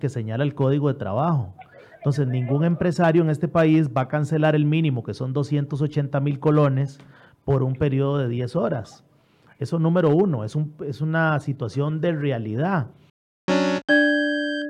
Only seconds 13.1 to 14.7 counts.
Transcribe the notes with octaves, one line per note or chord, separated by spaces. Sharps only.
F#3 C#4 D4
D4 D5 G6 G#6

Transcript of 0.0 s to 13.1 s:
que señala el Código de Trabajo. Entonces, ningún empresario en este país va a cancelar el mínimo, que son 280 mil colones, por un periodo de 10 horas. Eso número uno, es, un- es una situación de realidad.